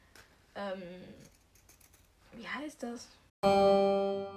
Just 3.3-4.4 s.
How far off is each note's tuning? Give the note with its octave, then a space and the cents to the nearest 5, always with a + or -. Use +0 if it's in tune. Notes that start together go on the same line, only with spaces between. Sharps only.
G3 +10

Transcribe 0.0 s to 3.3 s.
ähm, wie heißt das?